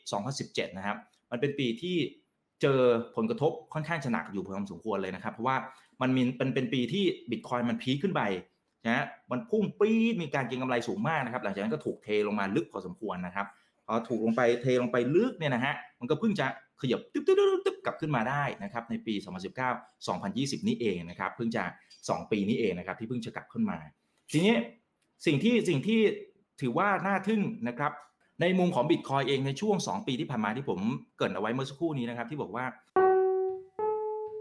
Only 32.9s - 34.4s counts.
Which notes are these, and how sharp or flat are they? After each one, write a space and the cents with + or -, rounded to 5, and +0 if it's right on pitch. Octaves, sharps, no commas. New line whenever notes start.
F#4 +35
A4 -40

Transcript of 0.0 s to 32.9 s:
2017 นะครับ มันเป็นปีที่เจอผลกระทบค่อนข้างจะหนักอยู่พอสมควรเลยนะครับ เพราะว่ามันมีเป็นเป็นปีที่บิตคอยมันพีขึ้นไปนะมันพุ่งปี๊ดมีการเก็งกำไรสูงมากนะครับ หลังจากนั้นก็ถูกเทลงมาลึกพอสมควรนะครับพอถูกลงไปเทลงไปลึกเนี่ยนะฮะมันก็เพิ่งจะขยับตึ๊บตึ๊บตึ๊บกลับขึ้นมาได้นะครับในปี 2019 2020 นี้เองนะครับเพิ่งจะ 2 ปีนี้เองนะครับที่เพิ่งจะกลับขึ้นมา ทีนี้สิ่งที่สิ่งที่ถือว่าน่าทึ่งนะครับ ในมุมของบิตคอยเองในช่วง 2 ปีที่ผ่านมาที่ผม เกิดเอาไว้เมื่อสักครู่นี้นะครับที่บอกว่า